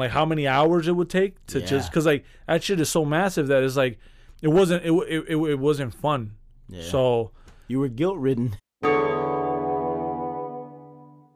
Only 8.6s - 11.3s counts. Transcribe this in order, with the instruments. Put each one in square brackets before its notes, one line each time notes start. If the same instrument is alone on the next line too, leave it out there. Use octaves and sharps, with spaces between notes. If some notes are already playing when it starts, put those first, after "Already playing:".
[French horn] E2 [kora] D3 C#5 [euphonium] B3 [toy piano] A4 D#6